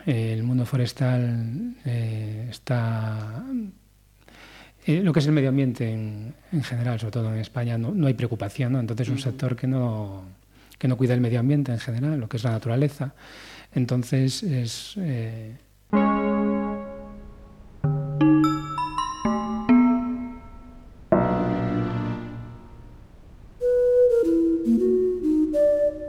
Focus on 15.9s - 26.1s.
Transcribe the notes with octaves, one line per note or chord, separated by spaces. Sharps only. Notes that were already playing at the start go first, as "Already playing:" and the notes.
G#3 C#4 C#5
D3
D#4
E6
B5
C6
A3
B3
B1 A#2 D4
B4
A#4
E4
A#3
F#4
D#4
D5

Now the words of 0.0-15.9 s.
Eh, el mundo forestal eh, está... eh, lo que es el medio ambiente en, en general, sobre todo en España, no, no hay preocupación. ¿no? Entonces, un sector que no, que no cuida el medio ambiente en general, lo que es la naturaleza. Entonces, es... eh,